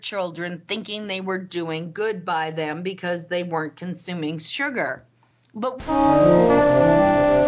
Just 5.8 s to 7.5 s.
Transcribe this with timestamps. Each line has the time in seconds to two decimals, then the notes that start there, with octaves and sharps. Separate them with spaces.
5.88 C#4 D#4
6.03 D3
6.19 F3
6.34 A#3
6.49 C3 D4
6.65 C3
6.80 E3 D4
6.95 G3
7.10 C3
7.26 C3